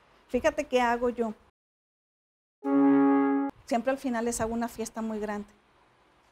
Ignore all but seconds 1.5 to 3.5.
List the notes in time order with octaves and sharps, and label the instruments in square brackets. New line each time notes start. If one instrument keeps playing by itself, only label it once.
[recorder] C#4 [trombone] G#4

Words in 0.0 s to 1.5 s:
fíjate qué hago yo,